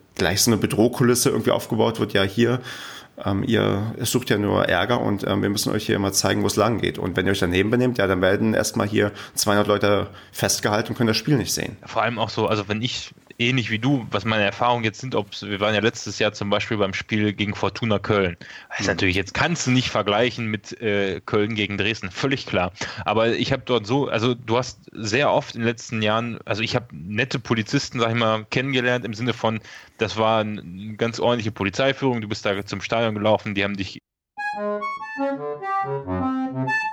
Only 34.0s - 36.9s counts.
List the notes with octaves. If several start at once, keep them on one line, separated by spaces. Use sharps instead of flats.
G#5
G#3
C#6
A5
C#4
D3
G4
C#3
F#2
C4
C3
A5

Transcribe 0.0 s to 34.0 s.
gleich so eine Bedrohkulisse irgendwie aufgebaut wird, ja hier ähm, ihr sucht ja nur Ärger und ähm, wir müssen euch hier immer zeigen, wo es lang geht. Und wenn ihr euch daneben benehmt, ja, dann werden erstmal hier 200 Leute festgehalten und können das Spiel nicht sehen. Vor allem auch so, also wenn ich ähnlich wie du, was meine Erfahrungen jetzt sind, ob wir waren ja letztes Jahr zum Beispiel beim Spiel gegen Fortuna Köln. Das ist mhm. natürlich, jetzt kannst du nicht vergleichen mit äh, Köln gegen Dresden, völlig klar. Aber ich habe dort so, also du hast sehr oft in den letzten Jahren, also ich habe nette Polizisten, sag ich mal, kennengelernt im Sinne von, das war eine ganz ordentliche Polizeiführung, du bist da zum Stadion gelaufen, die haben dich